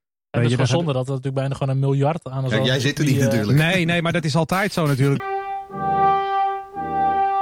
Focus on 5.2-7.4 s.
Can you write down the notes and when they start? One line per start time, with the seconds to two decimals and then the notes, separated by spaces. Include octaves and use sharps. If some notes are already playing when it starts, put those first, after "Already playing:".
Already playing: G4
5.71 E2 D3 G3 A#3 G4
6.76 E2 E3 A#3 D4 G4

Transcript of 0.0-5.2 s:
En het is wel zonde dat er natuurlijk bijna gewoon een miljard aan is. Ja, jij zit er niet uh, natuurlijk. Nee, nee, maar dat is altijd zo natuurlijk.